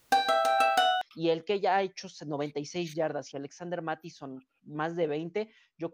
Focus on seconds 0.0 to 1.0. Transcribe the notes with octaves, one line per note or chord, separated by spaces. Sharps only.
G5
E5
G5
E5
F#5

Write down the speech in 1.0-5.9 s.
Y el que ya ha hecho 96 yardas y Alexander Mattison más de 20, yo